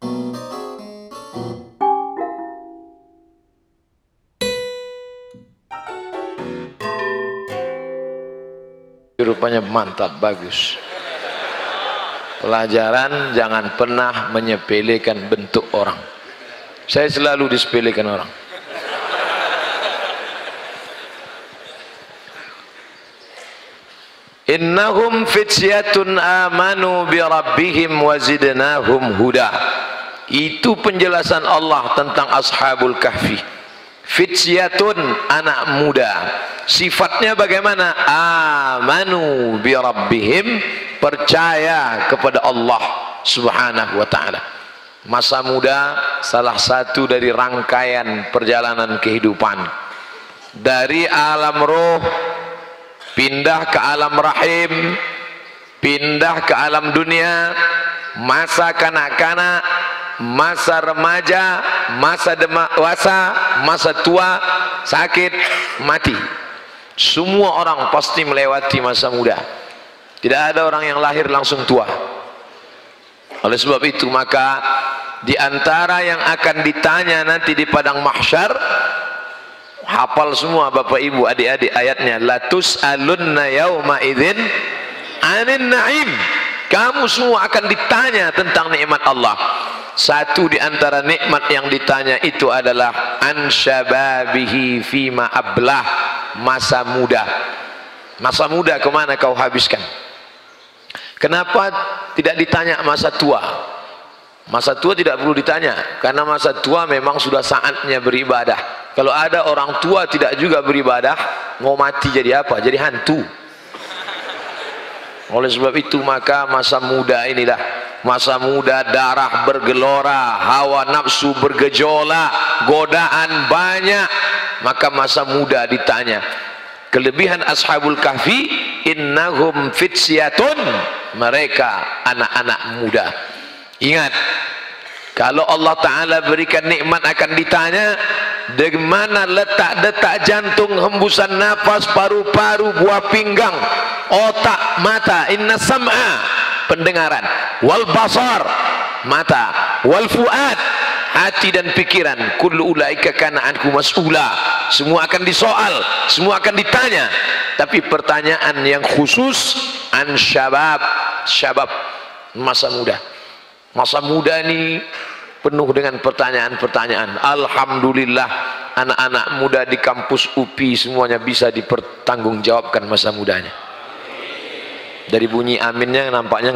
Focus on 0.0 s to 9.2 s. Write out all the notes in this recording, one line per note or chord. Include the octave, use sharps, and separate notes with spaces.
B2 F#3 G3 A3 A#3
D#4 C5 D5 D#5
C4 D4 F#4 G#4 E5
G#3
C#4 D4 A4
F2 A#2 E3 F#3 G3
C#4 G4 G5 G#5 D6
E4 F#4 A#4 F5
E4
B4
G5 A#5 E6
F#4 A4 F#5
E4 F#4 G4 A4 C#5 E5
E2 C#3 E3 F#3
B2 A3 G#4 C6
G4
E3 C4 F#4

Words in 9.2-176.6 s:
rupanya mantap, bagus. Pelajaran jangan pernah menyepelekan bentuk orang. Saya selalu disepelekan orang. Innahum fityatun amanu bi rabbihim wa huda. Itu penjelasan Allah tentang ashabul kahfi. Fityatun anak muda. Sifatnya bagaimana? Amanu bi rabbihim percaya kepada Allah Subhanahu wa taala. Masa muda salah satu dari rangkaian perjalanan kehidupan. Dari alam roh pindah ke alam rahim. Pindah ke alam dunia. Masa kanak-kanak masa remaja masa dewasa masa tua sakit mati. Semua orang pasti melewati masa muda. Tidak ada orang yang lahir langsung tua. Oleh sebab itu maka di antara yang akan ditanya nanti di padang mahsyar hafal semua bapak ibu adik-adik ayatnya. Latus alunna yauma idzin anin naim. Kamu semua akan ditanya tentang nikmat Allah. Satu di antara nikmat yang ditanya itu adalah an syababihi fima ablah masa muda. Masa muda ke mana kau habiskan? Kenapa tidak ditanya masa tua masa tua tidak perlu ditanya karena masa tua memang sudah saatnya beribadah. Kalau ada orang tua tidak juga beribadah mau mati jadi apa? Jadi hantu. Oleh sebab itu maka masa muda inilah. Masa muda darah bergelora hawa nafsu bergejolak godaan banyak. Maka masa muda ditanya kelebihan ashabul kahfi? Innahum fitsyatun mereka anak-anak muda ingat kalau Allah Ta'ala berikan nikmat akan ditanya di mana letak detak jantung hembusan nafas paru-paru buah pinggang otak mata? Inna sam'a. Pendengaran. Wal basar mata. Wal fuad hati dan pikiran. Kullu ulaika kana mas'ula. Semua akan disoal semua akan ditanya. Tapi pertanyaan yang khusus an syabab syabab masa muda masa muda ini penuh dengan pertanyaan-pertanyaan. Alhamdulillah anak-anak muda di kampus UPI semuanya bisa dipertanggungjawabkan masa mudanya. Dari bunyi aminnya nampaknya